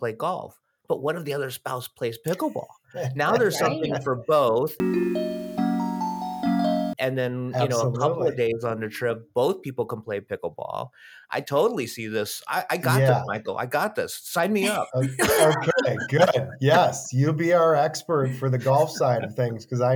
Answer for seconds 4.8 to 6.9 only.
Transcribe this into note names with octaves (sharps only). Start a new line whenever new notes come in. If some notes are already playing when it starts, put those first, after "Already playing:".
Already playing: F#3 A#3 C#4 F#4
F4
D#5
F#3 A#3 C#4 F#5
A#5
A5
F#5
F#3 A#3 C#4 F5
F5
D#5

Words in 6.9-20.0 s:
and then you know a couple of days on the trip, both people can play pickleball. I totally see this. I, I got yeah. this, Michael. I got this. Sign me up. okay, good. Yes, you be our expert for the golf side of things because I